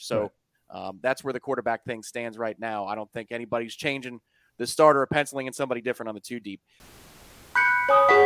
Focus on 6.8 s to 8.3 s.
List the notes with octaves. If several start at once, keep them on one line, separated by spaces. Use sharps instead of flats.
B5 F#6 G6 C#7
C#5 G#5 D#6
G#4 C#5 F#5 B6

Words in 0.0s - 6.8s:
So right. um, that's where the quarterback thing stands right now. I don't think anybody's changing the starter or penciling in somebody different on the two deep.